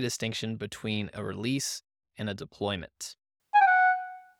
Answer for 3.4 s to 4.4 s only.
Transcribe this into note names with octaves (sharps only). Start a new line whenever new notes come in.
G#5
G5
F#5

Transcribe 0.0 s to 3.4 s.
a distinction between a release and a deployment.